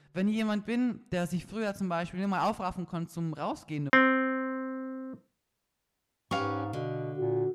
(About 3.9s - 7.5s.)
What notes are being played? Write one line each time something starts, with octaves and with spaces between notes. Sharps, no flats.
C4
G#2 C#4 G4 B4 F5 C#6
B2 D3
A#2 F#4